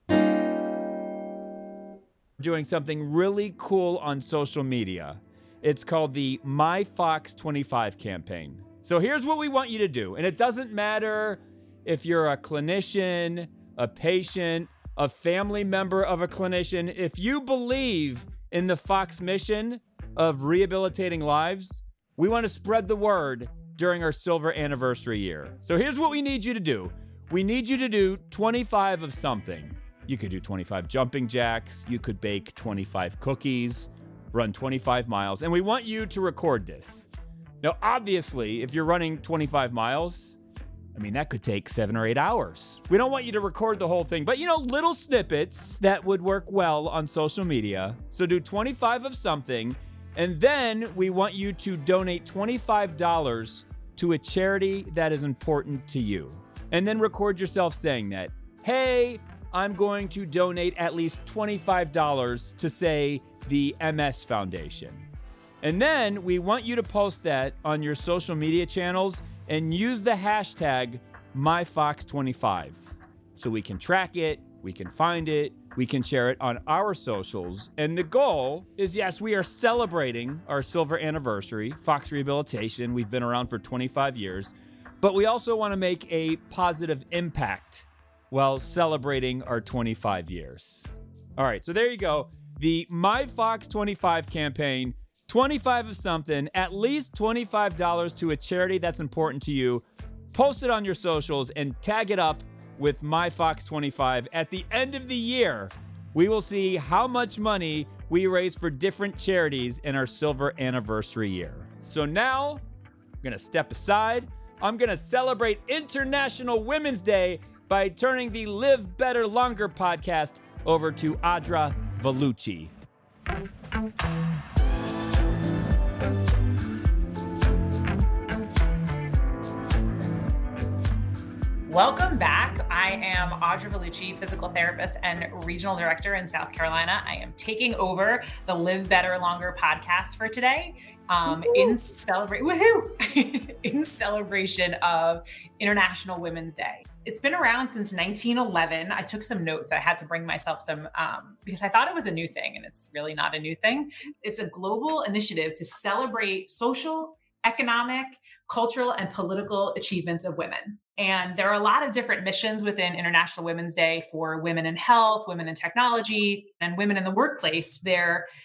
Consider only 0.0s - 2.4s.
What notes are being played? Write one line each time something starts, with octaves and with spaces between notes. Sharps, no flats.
G3 A#3 C#4 D#4 F4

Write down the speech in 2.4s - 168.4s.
doing something really cool on social media. It's called the My Fox 25 campaign. So here's what we want you to do, and it doesn't matter if you're a clinician, a patient, a family member of a clinician, if you believe in the Fox mission of rehabilitating lives, we want to spread the word during our silver anniversary year. So here's what we need you to do we need you to do 25 of something. You could do 25 jumping jacks, you could bake 25 cookies, run 25 miles, and we want you to record this. Now, obviously, if you're running 25 miles, I mean, that could take seven or eight hours. We don't want you to record the whole thing, but you know, little snippets that would work well on social media. So do 25 of something, and then we want you to donate $25 to a charity that is important to you. And then record yourself saying that, hey, I'm going to donate at least $25 to, say, the MS Foundation. And then we want you to post that on your social media channels and use the hashtag MyFox25 so we can track it, we can find it, we can share it on our socials. And the goal is yes, we are celebrating our silver anniversary, Fox Rehabilitation. We've been around for 25 years, but we also want to make a positive impact while celebrating our 25 years. All right, so there you go. The My Fox 25 campaign 25 of something, at least $25 to a charity that's important to you. Post it on your socials and tag it up with my Fox 25. At the end of the year, we will see how much money we raise for different charities in our silver anniversary year. So now, I'm gonna step aside. I'm gonna celebrate International Women's Day by turning the Live Better Longer podcast over to Audra Vellucci. Welcome back. I am Audra Vellucci, physical therapist and regional director in South Carolina. I am taking over the Live Better Longer podcast for today um, in celebrate in celebration of International Women's Day. It's been around since 1911. I took some notes. I had to bring myself some um, because I thought it was a new thing, and it's really not a new thing. It's a global initiative to celebrate social economic, cultural, and political achievements of women. And there are a lot of different missions within International Women's Day for women in health, women in technology, and women in the workplace. Their